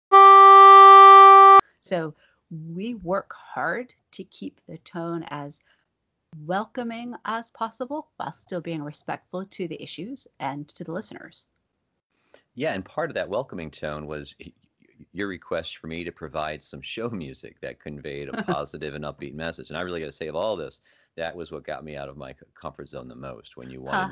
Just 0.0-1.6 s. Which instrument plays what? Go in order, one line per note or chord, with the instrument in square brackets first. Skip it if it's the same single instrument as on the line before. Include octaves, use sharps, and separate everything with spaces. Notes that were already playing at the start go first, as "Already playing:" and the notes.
[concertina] G4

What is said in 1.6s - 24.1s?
So we work hard to keep the tone as welcoming as possible while still being respectful to the issues and to the listeners. Yeah, and part of that welcoming tone was your request for me to provide some show music that conveyed a positive and upbeat message. And I really got to say, of all this, that was what got me out of my comfort zone the most when you wanted